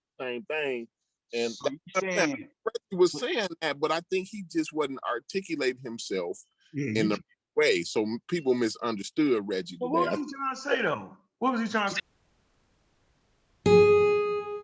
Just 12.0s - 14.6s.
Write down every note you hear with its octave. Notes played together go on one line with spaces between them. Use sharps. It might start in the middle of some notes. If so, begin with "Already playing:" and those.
G#4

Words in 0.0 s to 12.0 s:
same thing, and So he was saying that, but I think he just wasn't articulating himself Yeah, in he- the way. So people misunderstood Reggie But what was he trying to say though? What was he trying to say?